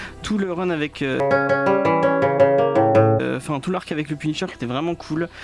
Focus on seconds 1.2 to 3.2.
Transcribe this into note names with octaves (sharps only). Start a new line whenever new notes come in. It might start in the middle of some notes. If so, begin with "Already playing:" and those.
Already playing: C#3
C#4
C#4
G3
E3
C#4
C#3
C#3
A#3
A2
A2